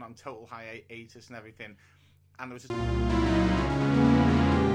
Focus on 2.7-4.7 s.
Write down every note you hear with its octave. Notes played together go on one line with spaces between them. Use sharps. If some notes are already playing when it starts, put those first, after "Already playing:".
Already playing: A#2 F4
C2
C2
F#3 E4
A#2 D#4
C2 D#4
C#3 C#4
G#3 C#4
B3
E2
A#3
F3 E4
C#3
F4
G#3
A#2 G4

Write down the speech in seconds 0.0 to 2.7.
on total hiatus and everything, and there was a